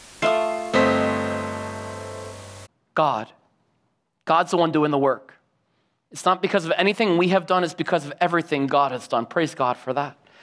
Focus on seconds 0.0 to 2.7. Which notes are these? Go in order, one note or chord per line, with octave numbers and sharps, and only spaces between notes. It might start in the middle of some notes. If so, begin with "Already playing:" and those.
A3 F4 E5 D#6 C7
G1 A3 C4 C5 D#5 B6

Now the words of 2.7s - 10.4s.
God. God's the one doing the work. It's not because of anything we have done, it's because of everything God has done. Praise God for that.